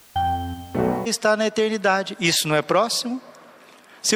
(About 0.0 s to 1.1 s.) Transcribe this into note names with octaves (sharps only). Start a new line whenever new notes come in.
F2 G5
B1 G3 A3 F#4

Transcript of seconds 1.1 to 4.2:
estar na eternidade. Isso não é próximo? Se